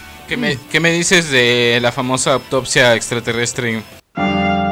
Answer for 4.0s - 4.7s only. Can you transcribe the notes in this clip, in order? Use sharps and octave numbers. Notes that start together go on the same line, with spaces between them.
F2 D3 G3 D4 G4 F5